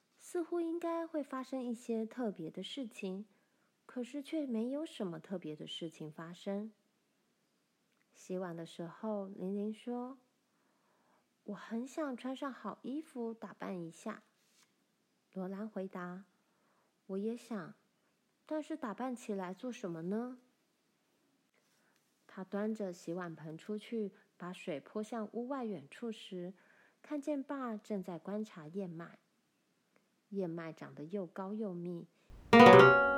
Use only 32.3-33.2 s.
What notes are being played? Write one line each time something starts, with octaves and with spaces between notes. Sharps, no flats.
A#3
B3
F#3
C3
C#4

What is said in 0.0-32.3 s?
似乎应该会发生一些特别的事情，可是却没有什么特别的事情发生。洗碗的时候，玲玲说：“我很想穿上好衣服，打扮一下。”罗兰回答：“我也想，但是打扮起来做什么呢？”她端着洗碗盆出去，把水泼向屋外远处时，看见爸正在观察燕麦。燕麦长得又高又密，